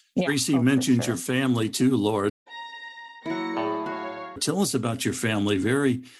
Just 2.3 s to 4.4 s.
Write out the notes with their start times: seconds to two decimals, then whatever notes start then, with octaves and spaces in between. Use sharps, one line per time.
2.49 A#5
3.26 F#3 A#3 E4 A#6 C#7
3.57 A2 G#4 D5
3.86 F#4 C#5 F5